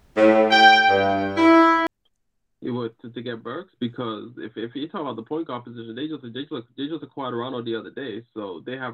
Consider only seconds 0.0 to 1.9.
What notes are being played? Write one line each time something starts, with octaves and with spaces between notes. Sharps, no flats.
A2
G5
G2
E4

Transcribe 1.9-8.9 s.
It was to, to get Burks because if if you talk about the point guard position, they just they just they just acquired Rondo the other day, so they have